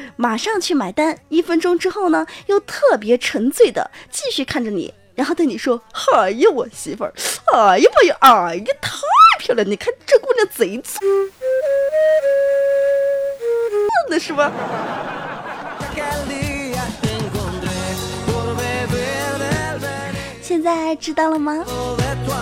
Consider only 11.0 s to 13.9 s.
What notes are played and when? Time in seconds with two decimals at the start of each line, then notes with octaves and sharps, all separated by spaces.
11.02 G4
11.42 C5
11.62 D#5
11.66 C#5
11.91 D#5
12.22 C#5
13.40 A#4
13.71 G#4